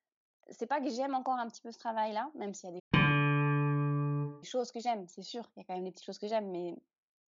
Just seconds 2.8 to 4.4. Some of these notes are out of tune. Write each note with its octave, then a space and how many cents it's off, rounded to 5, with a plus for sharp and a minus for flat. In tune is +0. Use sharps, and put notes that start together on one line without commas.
D3 -25